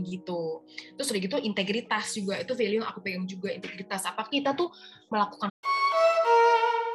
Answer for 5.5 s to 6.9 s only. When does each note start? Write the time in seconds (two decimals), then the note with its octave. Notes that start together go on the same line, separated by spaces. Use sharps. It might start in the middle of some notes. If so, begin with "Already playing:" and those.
5.65 C#6
5.95 E5
6.25 A#4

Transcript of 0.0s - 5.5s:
gitu. Terus udah gitu integritas juga itu value yang aku pegang juga integritas. Apa kita tuh melakukan